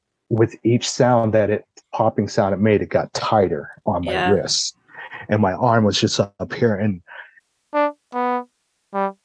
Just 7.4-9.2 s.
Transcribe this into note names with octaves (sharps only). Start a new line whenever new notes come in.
D4
B3
G3